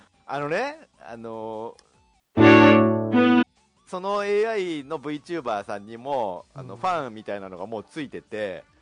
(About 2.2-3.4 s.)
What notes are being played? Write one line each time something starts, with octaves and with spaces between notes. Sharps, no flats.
A2 A3 D4 F#4 C#5
B3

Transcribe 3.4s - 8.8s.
その AI の VTuber さんにも、あの、うん。ファンみたいなのがもうついてて、